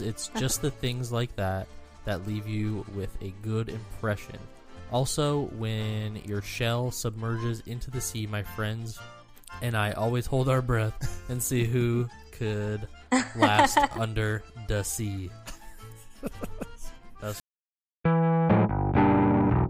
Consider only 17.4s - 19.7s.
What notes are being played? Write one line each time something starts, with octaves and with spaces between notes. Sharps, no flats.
E3
A2 F3 F#3 G#3
G1
F#1 A#2 G3 D4
E1 B1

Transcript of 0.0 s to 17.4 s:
it's just the things like that that leave you with a good impression. Also, when your shell submerges into the sea, my friends and I always hold our breath and see who could last under the sea. That's